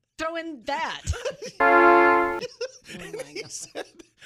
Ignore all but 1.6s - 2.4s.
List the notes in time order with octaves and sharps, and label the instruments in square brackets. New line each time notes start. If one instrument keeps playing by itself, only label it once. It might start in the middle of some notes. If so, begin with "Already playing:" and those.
Already playing: [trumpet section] C#4 F4 A4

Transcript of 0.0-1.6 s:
throw in that?